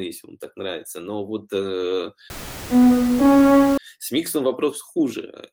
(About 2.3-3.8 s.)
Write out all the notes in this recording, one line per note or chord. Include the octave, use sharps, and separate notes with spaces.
B3
C#4